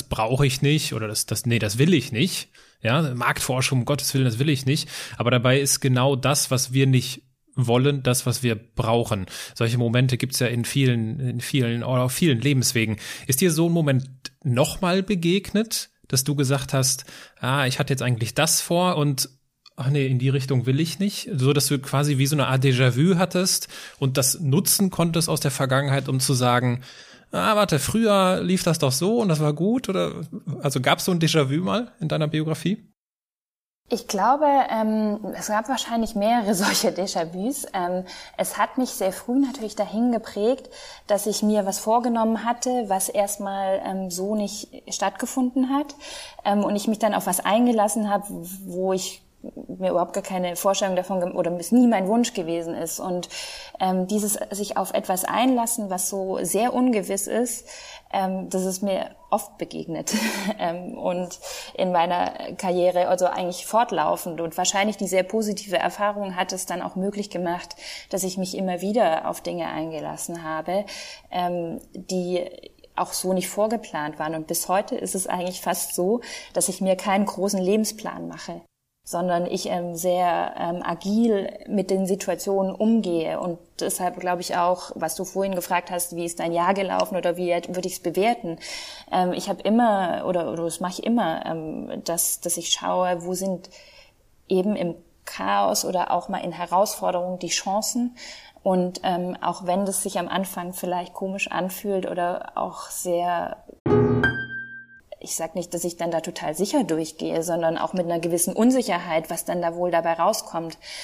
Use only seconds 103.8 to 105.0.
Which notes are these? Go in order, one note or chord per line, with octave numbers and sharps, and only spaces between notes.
D#1 B2 G#4
G6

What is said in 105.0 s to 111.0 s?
ich sage nicht, dass ich dann da total sicher durchgehe, sondern auch mit einer gewissen Unsicherheit, was dann da wohl dabei rauskommt.